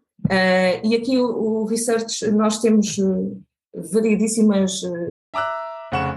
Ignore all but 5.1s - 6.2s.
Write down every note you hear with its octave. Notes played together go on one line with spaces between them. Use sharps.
E5 A#5 D6 E6 F#6
F1 C#3 F#5 C#6 E7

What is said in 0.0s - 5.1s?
Uh, e aqui o, o, research nós temos variedíssimas